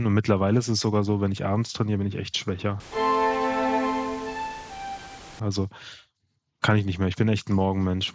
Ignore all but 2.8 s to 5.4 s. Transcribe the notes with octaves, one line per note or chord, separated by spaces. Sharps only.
A3 C4 A4 C6
C6
A5
G5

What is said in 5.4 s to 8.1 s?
Also kann ich nicht mehr. Ich bin echt ein Morgenmensch.